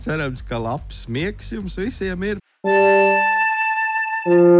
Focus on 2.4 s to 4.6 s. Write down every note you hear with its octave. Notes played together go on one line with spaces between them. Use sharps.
G3 A5
F3